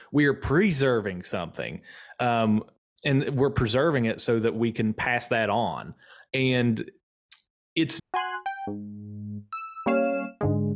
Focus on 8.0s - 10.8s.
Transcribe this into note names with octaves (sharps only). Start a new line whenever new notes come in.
F#4 G#5 C6 F#6
G5
G#2
E6
G3 A#3 C#4 C#5 F5 E7
G#2 D3 G#3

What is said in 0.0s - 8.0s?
we are preserving something. Um, and we're preserving it so that we can pass that on. And it's